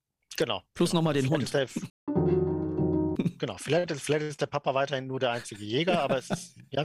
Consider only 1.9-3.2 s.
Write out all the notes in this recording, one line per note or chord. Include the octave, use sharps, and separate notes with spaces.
D4
F2 D#3 F#3 D#4
F4
F#4
D#4
D#4
F2 D#3 F#3 D#4
D#4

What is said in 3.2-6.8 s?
genau, vielleicht, vielleicht ist der Papa weiterhin nur der einzige Jäger, aber es ist, ja,